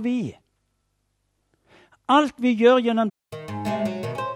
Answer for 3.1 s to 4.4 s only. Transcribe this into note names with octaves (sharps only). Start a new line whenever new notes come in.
D#3
G#2
C3 G#3 A3
F#3
B2 D#3
C#4 C5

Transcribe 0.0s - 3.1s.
vi. Alt vi gjør gjennom